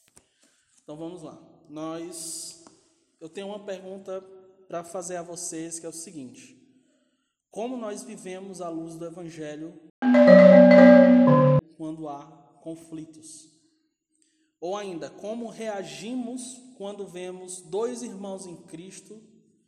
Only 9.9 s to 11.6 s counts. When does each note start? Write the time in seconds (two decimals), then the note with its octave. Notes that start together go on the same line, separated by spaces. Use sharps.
10.02 B3
10.14 D5
10.27 F#3 C#5
10.39 D5
10.52 B3
10.71 D5
10.78 B3 C#5
11.03 B3
11.27 D3